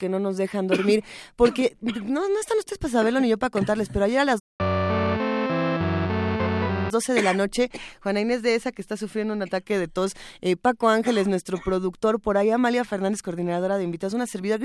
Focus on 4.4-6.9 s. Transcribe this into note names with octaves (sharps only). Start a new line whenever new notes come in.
F#2 D5
A3
C4
E3
F#2
A3
F#2 C5
B4
G3